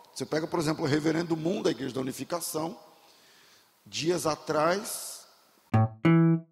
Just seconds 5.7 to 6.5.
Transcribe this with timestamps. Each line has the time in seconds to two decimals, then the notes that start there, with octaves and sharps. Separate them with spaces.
5.74 A2
6.05 E3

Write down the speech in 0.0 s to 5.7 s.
Você pega, por exemplo, o reverendo Mundo da Igreja da Unificação. Dias atrás,